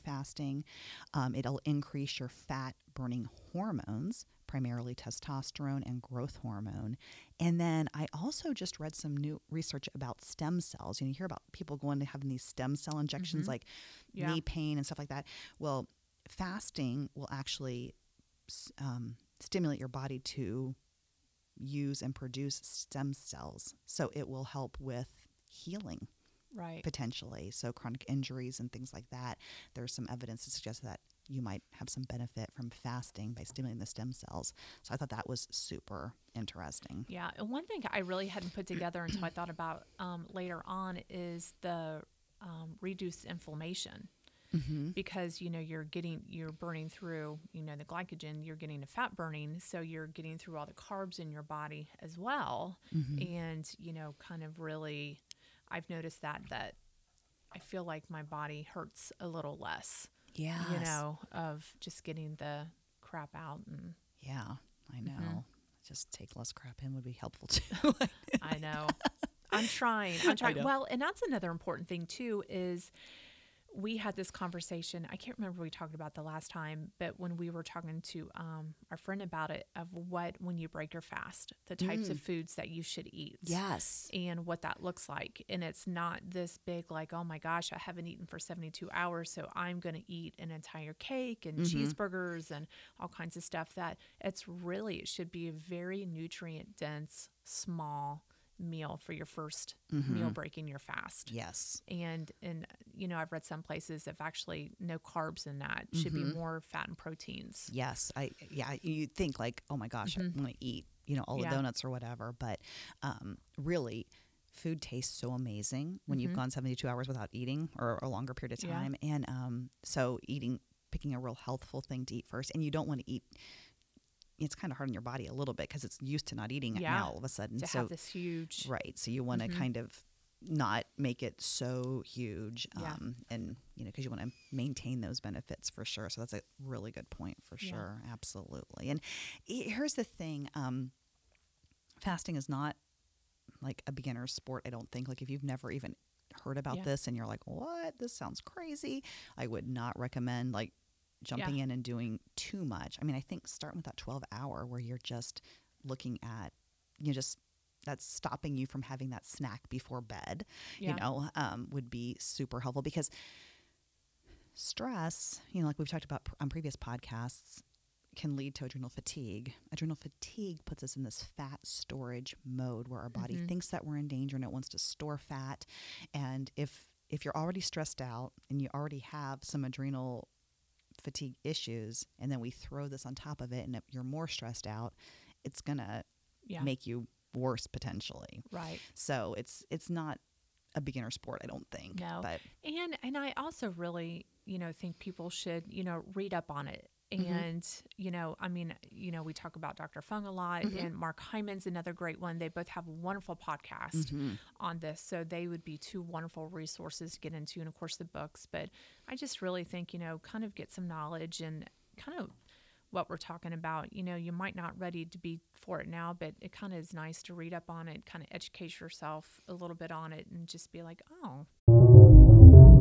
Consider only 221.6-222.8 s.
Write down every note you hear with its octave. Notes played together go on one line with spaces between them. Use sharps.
A#2
B2
G#2
G#1
A2
F2
C3
A#1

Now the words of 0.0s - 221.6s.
fasting um, it'll increase your fat burning hormones primarily testosterone and growth hormone. And then I also just read some new research about stem cells. You, know, you hear about people going to having these stem cell injections like Yeah. knee pain and stuff like that. Well, fasting will actually um, stimulate your body to use and produce stem cells. So it will help with healing Right. potentially. So chronic injuries and things like that. There's some evidence to suggest that you might have some benefit from fasting by stimulating the stem cells. So I thought that was super interesting. Yeah, and one thing I really hadn't put together until I thought about um, later on is the um, reduced inflammation. Because you know you're getting you're burning through you know the glycogen you're getting the fat burning so you're getting through all the carbs in your body as well and you know kind of really I've noticed that that I feel like my body hurts a little less Yeah. you know of just getting the crap out and Yeah, I know. Mm-hmm. Just take less crap in would be helpful too. I know. I'm trying. I'm trying. Well, and that's another important thing too is we had this conversation. I can't remember we talked about the last time, but when we were talking to um, our friend about it, of what when you break your fast, the types of foods that you should eat. yes. And what that looks like. And it's not this big, like, oh my gosh, I haven't eaten for 72 hours. So I'm going to eat an entire cake and cheeseburgers and all kinds of stuff. That it's really, it should be a very nutrient dense, small meal for your 1st meal breaking your fast. Yes. And, and, you know, I've read some places of actually no carbs in that, should be more fat and proteins. Yes. I yeah, you think like, oh my gosh, I'm going to eat, you know, all the Mm-hmm. Yeah. donuts or whatever, but um really food tastes so amazing when you've gone 72 hours without eating or a longer period of Mm-hmm. Yeah. time and um so eating picking a real healthful thing to eat first and you don't want to eat it's kind of hard on your body a little bit because it's used to not eating it Yeah. now all of a sudden To so have this huge, right so you want to Mm-hmm. kind of not make it so huge Yeah. um, and you know because you want to maintain those benefits for sure so that's a really good point for Yeah. sure absolutely and he- here's the thing um, fasting is not like a beginner sport i don't think like if you've never even heard about Yeah. this and you're like what this sounds crazy i would not recommend like jumping Yeah. in and doing too much i mean i think starting with that 12 hour where you're just looking at you know, just that's stopping you from having that snack before bed Yeah. you know um, would be super helpful because stress you know like we've talked about on previous podcasts can lead to adrenal fatigue adrenal fatigue puts us in this fat storage mode where our body Mhm. thinks that we're in danger and it wants to store fat and if if you're already stressed out and you already have some adrenal fatigue issues and then we throw this on top of it and if you're more stressed out it's gonna Yeah. make you worse potentially right. so it's it's not a beginner sport i don't think No. but And and I also really, you know, think people should, you know, read up on it. Mm-hmm. And, you know, I mean, you know, we talk about Dr. Fung a lot Mm-hmm. and Mark Hyman's another great one. They both have a wonderful podcast Mm-hmm. on this. So they would be two wonderful resources to get into. And of course, the books. But I just really think, you know, kind of get some knowledge and kind of what we're talking about. You know, you might not ready to be for it now, but it kind of is nice to read up on it, kind of educate yourself a little bit on it, and just be like, oh,